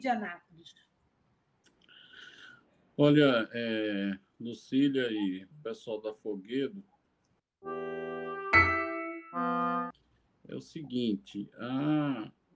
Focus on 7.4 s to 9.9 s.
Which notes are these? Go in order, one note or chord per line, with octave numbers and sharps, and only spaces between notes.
E2 G4
E4 E6 B6 C#7
F3 B3